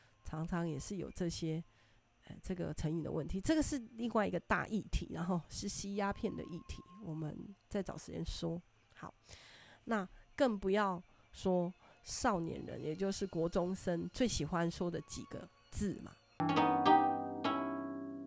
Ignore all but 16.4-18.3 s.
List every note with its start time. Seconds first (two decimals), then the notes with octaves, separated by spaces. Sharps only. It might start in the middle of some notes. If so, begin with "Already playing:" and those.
Already playing: G2 E3
16.49 C#4
16.56 B3 D#4
16.86 D#4 G4
17.44 C#4 E4